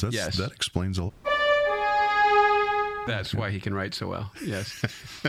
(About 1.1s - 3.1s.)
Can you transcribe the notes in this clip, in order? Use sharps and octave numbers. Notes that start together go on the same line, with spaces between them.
D5
G#4